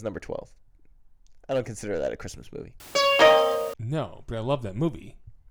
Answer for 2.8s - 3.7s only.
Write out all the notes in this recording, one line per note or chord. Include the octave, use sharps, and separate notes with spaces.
C#5
A#3 C4 A#4 D#5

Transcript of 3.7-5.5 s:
No, but I love that movie.